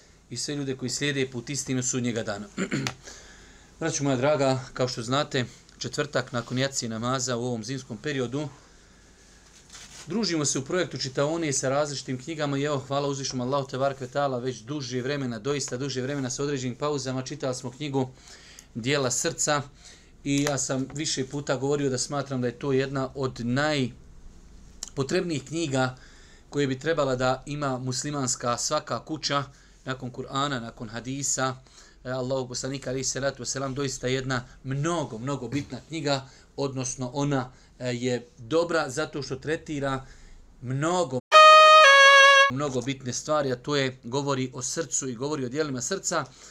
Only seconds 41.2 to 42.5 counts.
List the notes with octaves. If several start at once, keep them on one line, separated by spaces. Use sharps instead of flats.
D#5
C#5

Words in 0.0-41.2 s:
i sve ljude koji slijede put istinu su njega dana. Vraću moja draga, kao što znate četvrtak nakon jaci namaza u ovom zimskom periodu Družimo se u projektu čitaone sa različitim knjigama i evo, hvala uzvišom Allahu te varkve tala, već duže vremena, doista duže vremena sa određenim pauzama, čitali smo knjigu Dijela srca i ja sam više puta govorio da smatram da je to jedna od najpotrebnijih knjiga koje bi trebala da ima muslimanska svaka kuća nakon Kur'ana, nakon Hadisa, e, Allahu poslanika ali se ratu selam doista jedna mnogo mnogo bitna knjiga odnosno ona e, je dobra zato što tretira mnogo,